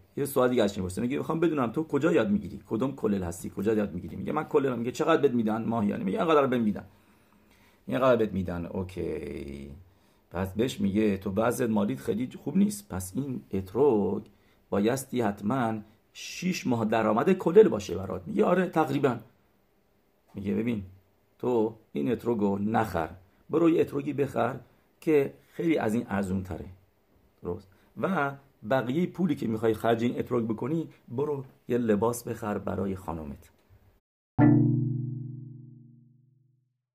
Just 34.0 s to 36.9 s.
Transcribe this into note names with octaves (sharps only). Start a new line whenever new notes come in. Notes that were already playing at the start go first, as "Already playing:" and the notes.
B2 D3 A#3 D4 E4